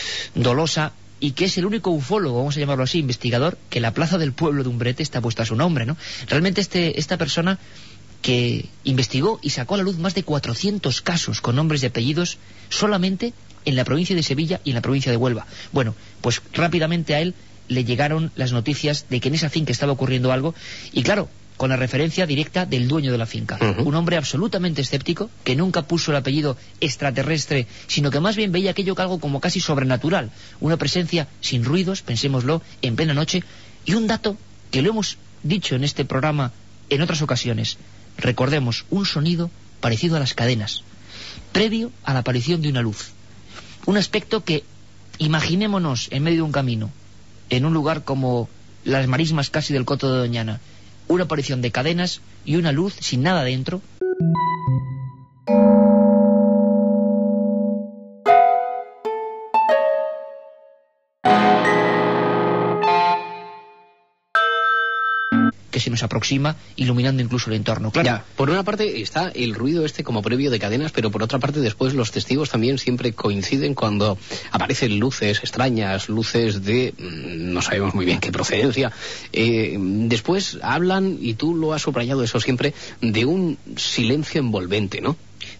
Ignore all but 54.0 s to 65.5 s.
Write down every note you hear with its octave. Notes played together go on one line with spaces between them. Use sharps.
F#4
E3
B5
C3
G#3 A#3 B4 D5
G#4 B4 F5 F#5
A4
A5
C#5 D#5
B2 F3 G#3 D#4 G#4 F#5
G#4 A#6 B6
F5 A5
A#4 E5 E6 G6
A2 A#3 C#4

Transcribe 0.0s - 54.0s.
dolosa, y que es el único ufólogo, vamos a llamarlo así, investigador, que la plaza del pueblo de Umbrete está puesta a su nombre, ¿no? Realmente este, esta persona que investigó y sacó a la luz más de 400 casos con nombres y apellidos solamente en la provincia de Sevilla y en la provincia de Huelva. Bueno, pues rápidamente a él le llegaron las noticias de que en esa finca estaba ocurriendo algo y claro, con la referencia directa del dueño de la finca. Un hombre absolutamente escéptico que nunca puso el apellido extraterrestre, sino que más bien veía aquello que algo como casi sobrenatural, una presencia sin ruidos, pensémoslo, en plena noche, y un dato que lo hemos dicho en este programa en otras ocasiones. Recordemos, un sonido parecido a las cadenas, previo a la aparición de una luz. Un aspecto que, imaginémonos en medio de un camino, en un lugar como las marismas casi del Coto de Doñana, una aparición de cadenas y una luz sin nada dentro